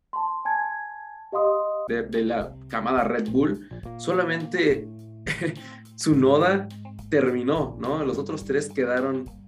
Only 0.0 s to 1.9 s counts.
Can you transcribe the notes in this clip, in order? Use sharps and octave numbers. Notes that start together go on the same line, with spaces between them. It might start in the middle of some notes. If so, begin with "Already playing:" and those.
A5 C6
G#5 A5 G#6
G4 D#5 F5 C6 D#6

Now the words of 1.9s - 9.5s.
de, la camada Red Bull, solamente su noda terminó, ¿no? Los otros tres quedaron